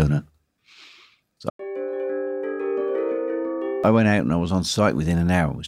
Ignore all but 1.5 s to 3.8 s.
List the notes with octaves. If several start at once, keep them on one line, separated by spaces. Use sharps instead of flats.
G4 D5
D4 C5
G4 D5
C5
D4
G4
D4 A4
G4 A#4
C4 D5
C5
E4 A4 A#4
C4 C5
E4 A4
C4
G4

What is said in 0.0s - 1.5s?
owner. So